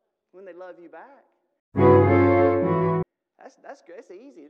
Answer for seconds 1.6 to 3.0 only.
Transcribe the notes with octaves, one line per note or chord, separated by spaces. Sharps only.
G2 C#3 E4 F#4 G#4 B4
C#4 F4 A4 C5 C#5
G#2 E3 F#4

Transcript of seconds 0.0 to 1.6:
When they love you back.